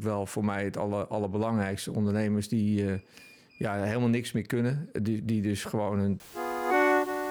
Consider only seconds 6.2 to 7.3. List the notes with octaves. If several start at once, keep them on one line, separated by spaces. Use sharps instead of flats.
B3 F4 G#4
D4 F#4 F#5
D4 F#4